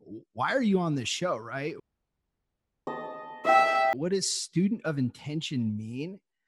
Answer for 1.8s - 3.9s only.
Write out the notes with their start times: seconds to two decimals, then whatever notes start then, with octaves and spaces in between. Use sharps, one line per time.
2.87 D#5 A5
3.45 D#5 E5 G5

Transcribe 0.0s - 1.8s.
why are you on this show, right?